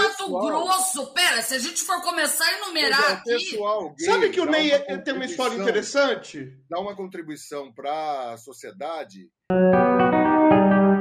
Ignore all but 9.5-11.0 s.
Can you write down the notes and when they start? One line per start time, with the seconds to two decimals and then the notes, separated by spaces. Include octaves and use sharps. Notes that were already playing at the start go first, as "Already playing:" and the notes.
Already playing: F#3
9.73 B3 G4
10.00 F#4
10.13 D#4
10.25 G4
10.51 G3 G#4
10.71 G4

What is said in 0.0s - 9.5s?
Mato pessoal- Grosso. Pera, se a gente for começar a enumerar é, aqui. pessoal gay Sabe que o Ney uma é- tem uma história interessante? dá uma contribuição para a sociedade